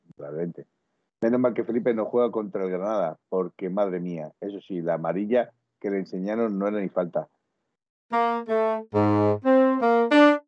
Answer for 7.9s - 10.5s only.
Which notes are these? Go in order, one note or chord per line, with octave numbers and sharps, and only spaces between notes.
A#3
A3
G#2
C4
A#3
D4